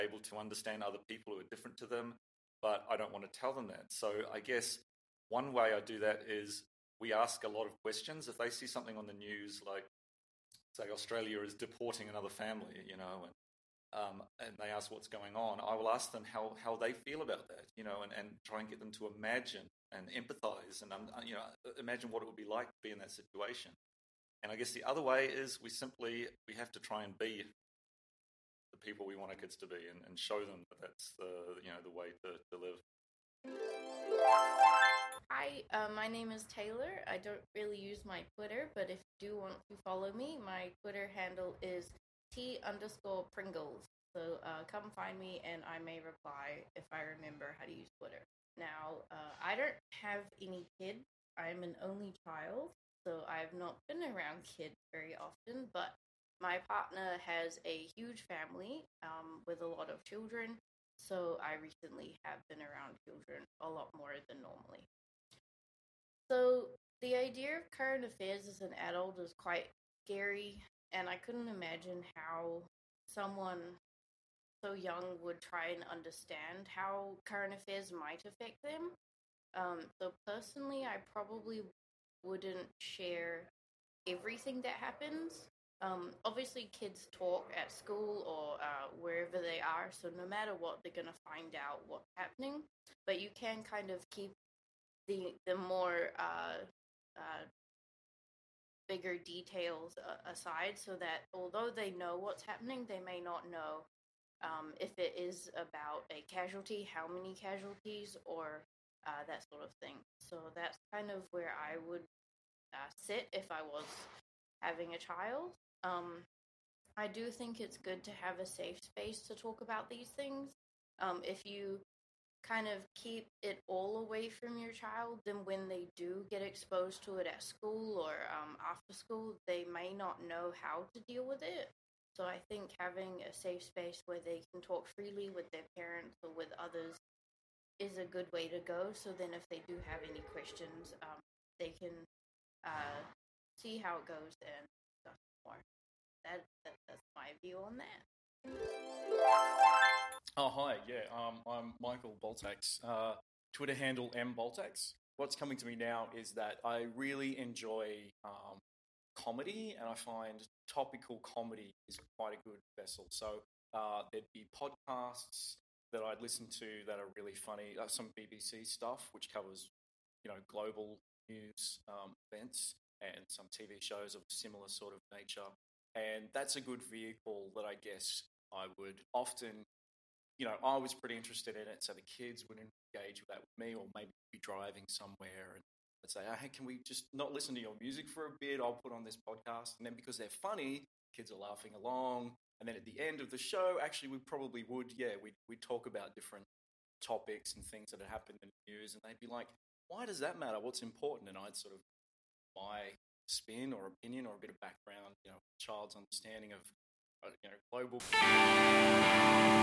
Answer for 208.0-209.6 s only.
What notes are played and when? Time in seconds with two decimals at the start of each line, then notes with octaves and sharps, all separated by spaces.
208.14 A4
208.22 A2 G3 D4 G4
209.01 A2 G3 D4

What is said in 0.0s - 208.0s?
able to understand other people who are different to them, but I don't want to tell them that. So I guess one way I do that is we ask a lot of questions. If they see something on the news, like say Australia is deporting another family, you know, and um, and they ask what's going on, I will ask them how, how they feel about that, you know, and, and try and get them to imagine and empathize and um, you know imagine what it would be like to be in that situation. And I guess the other way is we simply we have to try and be the people we want our kids to be and, and show them that that's the you know the way to, to live. Hi, uh, my name is Taylor. I don't really use my Twitter, but if you do want to follow me, my Twitter handle is T underscore Pringles. So uh, come find me and I may reply if I remember how to use Twitter. Now, uh, I don't have any kids. I'm an only child, so I've not been around kids very often, but my partner has a huge family um, with a lot of children, so I recently have been around children a lot more than normally. So, the idea of current affairs as an adult is quite scary, and I couldn't imagine how someone so young would try and understand how current affairs might affect them. Um, so personally, I probably wouldn't share everything that happens. Um, obviously, kids talk at school or uh, wherever they are, so no matter what, they're gonna find out what's happening. But you can kind of keep the the more uh, uh, bigger details uh, aside, so that although they know what's happening, they may not know um, if it is about a casualty, how many casualties, or uh, that sort of thing. So that's kind of where I would uh, sit if I was having a child. Um, I do think it's good to have a safe space to talk about these things. Um, if you kind of keep it all away from your child, then when they do get exposed to it at school or um, after school, they may not know how to deal with it. So I think having a safe space where they can talk freely with their parents or with others is a good way to go. So then, if they do have any questions, um, they can uh, see how it goes and discuss more. That, that that's my view on that. Oh hi, yeah, um, I'm Michael Boltax. Uh, Twitter handle M Boltax. What's coming to me now is that I really enjoy um, comedy, and I find topical comedy is quite a good vessel. So uh, there'd be podcasts that I'd listen to that are really funny. Uh, some BBC stuff which covers, you know, global news um, events, and some TV shows of similar sort of nature. And that's a good vehicle that I guess I would often, you know, I was pretty interested in it, so the kids would engage with that with me, or maybe be driving somewhere and let's say, hey, can we just not listen to your music for a bit? I'll put on this podcast. And then because they're funny, kids are laughing along. And then at the end of the show, actually, we probably would, yeah, we'd, we'd talk about different topics and things that had happened in the news. And they'd be like, why does that matter? What's important? And I'd sort of my spin or opinion or a bit of background, you know, child's understanding of you know global